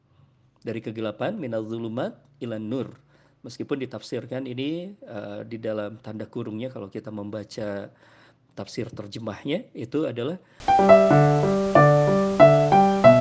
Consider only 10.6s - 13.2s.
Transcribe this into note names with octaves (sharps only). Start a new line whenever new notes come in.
G5
G3
E5
D3
G3
D3 D5
G3
D3 E5
G3 G5
B2 E5